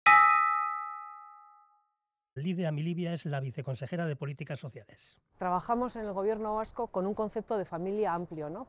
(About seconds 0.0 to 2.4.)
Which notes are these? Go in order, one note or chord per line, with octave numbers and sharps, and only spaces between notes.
G#5 D#6 E6 A#6 B6 D#7